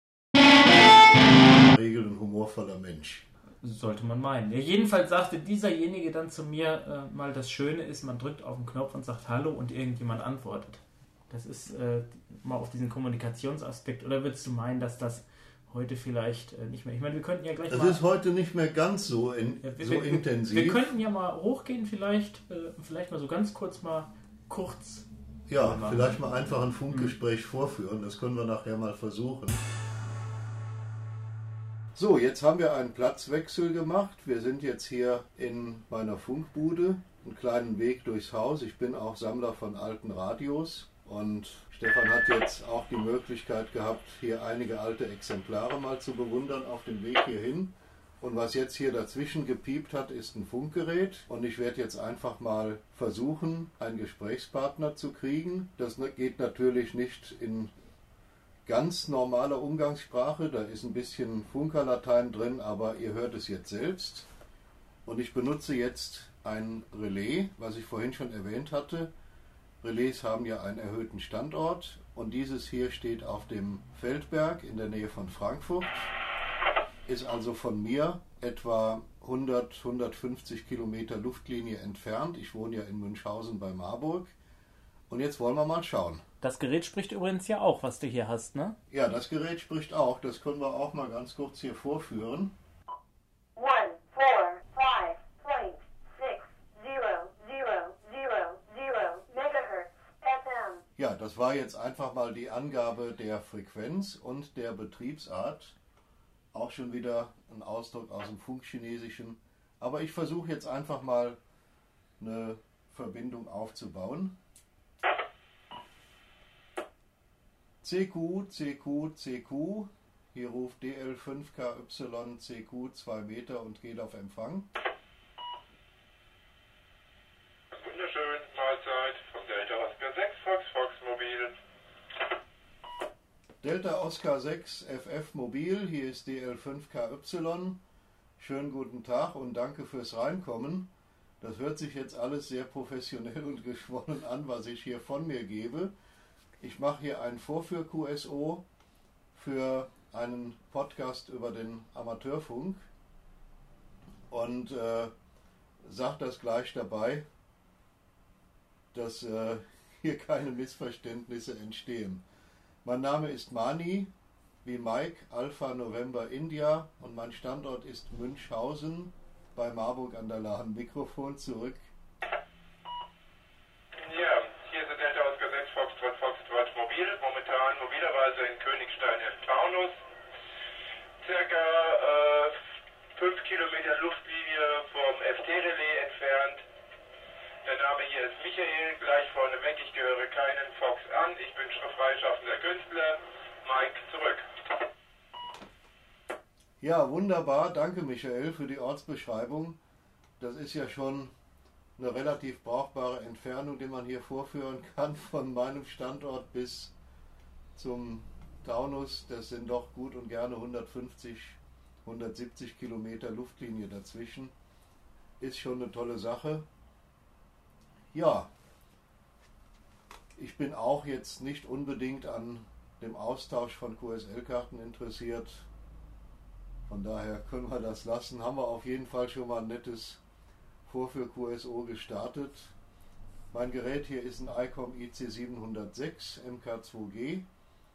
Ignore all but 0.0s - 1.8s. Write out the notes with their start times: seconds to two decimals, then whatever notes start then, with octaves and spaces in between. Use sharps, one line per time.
0.35 C#4 D4
0.66 B3 F4
0.80 A4
1.14 D#2 C3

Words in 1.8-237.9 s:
Regel ein humorvoller Mensch. Sollte man meinen. Ja, jedenfalls sagte dieserjenige dann zu mir äh, mal, das Schöne ist, man drückt auf den Knopf und sagt Hallo und irgendjemand antwortet. Das ist äh, mal auf diesen Kommunikationsaspekt. Oder würdest du meinen, dass das heute vielleicht äh, nicht mehr. Ich meine, wir könnten ja gleich Das mal. ist heute nicht mehr ganz so, in, Ja, wir, so wir, intensiv. Wir könnten ja mal hochgehen, vielleicht, äh, vielleicht mal so ganz kurz mal kurz. ja, machen. vielleicht mal einfach ein Funkgespräch vorführen. Das können wir nachher mal versuchen. So, jetzt haben wir einen Platzwechsel gemacht. Wir sind jetzt hier in meiner Funkbude, einen kleinen Weg durchs Haus. Ich bin auch Sammler von alten Radios und Stefan hat jetzt auch die Möglichkeit gehabt, hier einige alte Exemplare mal zu bewundern auf dem Weg hierhin. Und was jetzt hier dazwischen gepiept hat, ist ein Funkgerät. Und ich werde jetzt einfach mal versuchen, einen Gesprächspartner zu kriegen. Das ne- geht natürlich nicht in ganz normaler Umgangssprache. Da ist ein bisschen Funkerlatein drin, aber ihr hört es jetzt selbst. Und ich benutze jetzt ein Relais, was ich vorhin schon erwähnt hatte. Relais haben ja einen erhöhten Standort und dieses hier steht auf dem Feldberg in der Nähe von Frankfurt. Ist also von mir etwa 100, 150 Kilometer Luftlinie entfernt. Ich wohne ja in Münchhausen bei Marburg. Und jetzt wollen wir mal schauen. Das Gerät spricht übrigens ja auch, was du hier hast, ne? Ja, das Gerät spricht auch. Das können wir auch mal ganz kurz hier vorführen. One, four, five, point, six, zero, zero, zero, zero, megahertz, FM. Ja, das war jetzt einfach mal die Angabe der Frequenz und der Betriebsart. Auch schon wieder ein Ausdruck aus dem Funkchinesischen. Aber ich versuche jetzt einfach mal eine Verbindung aufzubauen. CQ, CQ, CQ. Hier ruft DL5KY CQ 2 Meter und geht auf Empfang. Delta Oscar 6 Fox Fox Mobil. Delta Oscar 6 FF Mobil, hier ist DL5KY. Schönen guten Tag und danke fürs Reinkommen. Das hört sich jetzt alles sehr professionell und geschwollen an, was ich hier von mir gebe. Ich mache hier ein Vorführ-QSO für einen Podcast über den Amateurfunk und äh, sage das gleich dabei, dass äh, hier keine Missverständnisse entstehen. Mein Name ist Mani, wie Mike, Alpha November India und mein Standort ist Münchhausen bei Marburg an der Lahn. Mikrofon zurück. Ja, hier der Delta 6 Foxtrot Foxtrot Mobil, momentan mobilerweise in Königstein im Taunus. Circa äh, 5 Kilometer Luftlinie vom FT-Relais entfernt. Der Name hier ist Michael, gleich vorneweg, ich gehöre keinen Fox an, ich bin freischaffender Künstler. Mike, zurück. Ja, wunderbar. Danke, Michael, für die Ortsbeschreibung. Das ist ja schon eine relativ brauchbare Entfernung, die man hier vorführen kann von meinem Standort bis zum Taunus. Das sind doch gut und gerne 150, 170 Kilometer Luftlinie dazwischen. Ist schon eine tolle Sache. Ja, ich bin auch jetzt nicht unbedingt an dem Austausch von QSL-Karten interessiert. Von daher können wir das lassen. Haben wir auf jeden Fall schon mal ein nettes Vorführ QSO gestartet. Mein Gerät hier ist ein ICOM IC706 MK2G